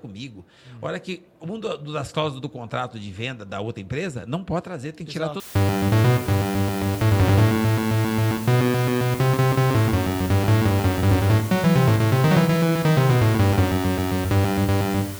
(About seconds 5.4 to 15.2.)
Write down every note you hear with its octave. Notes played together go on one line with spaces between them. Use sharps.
G2
A2
B2
G2
A2
G2
F#2
G2
A2
B2
C3
C3
C3
A2
F#2
G2
A2
G2
F#2
G2
F#2
G2
A2
F#3
E3
C3
A2
A2
C3
D#3
F#3
E3
E3
D#3
C3
B2
A2
G2
F#2
G2
G2